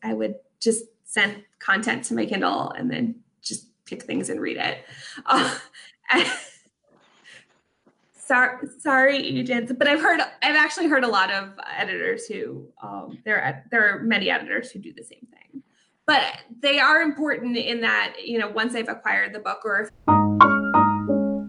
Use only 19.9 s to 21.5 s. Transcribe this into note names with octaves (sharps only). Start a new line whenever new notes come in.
G#2 A#5 D#6
G#3 C#4 C#6 F6
G#2 A#5 D#6
G#3 C#4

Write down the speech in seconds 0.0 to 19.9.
I would just send content to my Kindle and then just pick things and read it. Uh, sorry, sorry, but I've heard, I've actually heard a lot of editors who, um, there, there are many editors who do the same thing. But they are important in that, you know, once I've acquired the book or if